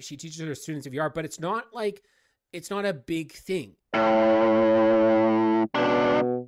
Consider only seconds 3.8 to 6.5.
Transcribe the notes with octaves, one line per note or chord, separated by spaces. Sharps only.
A2 C#5
C#2 B2 D4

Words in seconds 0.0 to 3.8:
She teaches her students in VR, but it's not like it's not a big thing.